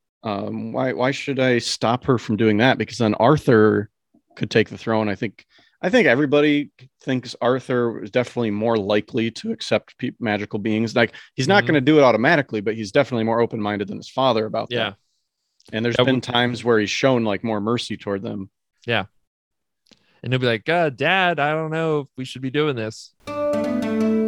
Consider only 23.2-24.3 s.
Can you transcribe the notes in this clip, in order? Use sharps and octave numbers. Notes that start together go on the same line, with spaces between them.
D4
A3
B3
A3
E4